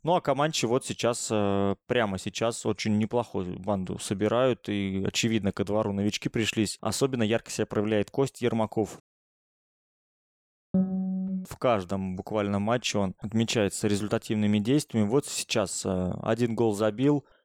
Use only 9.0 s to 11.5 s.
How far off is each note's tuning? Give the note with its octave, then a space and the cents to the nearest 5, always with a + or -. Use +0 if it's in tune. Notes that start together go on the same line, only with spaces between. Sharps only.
F#3 +30